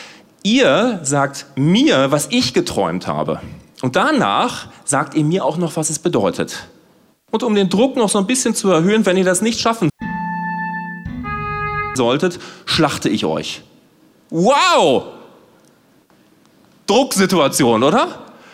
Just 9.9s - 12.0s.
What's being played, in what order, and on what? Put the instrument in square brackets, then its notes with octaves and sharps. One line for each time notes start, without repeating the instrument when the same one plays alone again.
[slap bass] F3 G#3 A#3 [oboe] A5
[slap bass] D#2 A2 B3
[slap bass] G#1 D2 [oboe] G#4